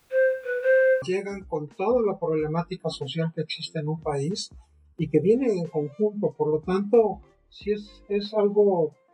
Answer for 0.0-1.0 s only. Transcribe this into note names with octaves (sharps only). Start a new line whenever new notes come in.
C5
B4
C5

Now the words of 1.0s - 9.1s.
Llegan con toda la problemática social que existe en un país y que vienen en conjunto. Por lo tanto, sí es, es algo